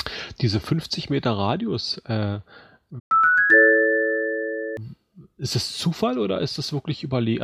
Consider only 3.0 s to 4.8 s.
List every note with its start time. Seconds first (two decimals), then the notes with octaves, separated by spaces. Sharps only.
3.11 E6
3.23 F#6
3.38 G#6
3.50 E4 A4 C#5 A6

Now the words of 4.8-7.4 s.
ist das Zufall oder ist das wirklich überlegt?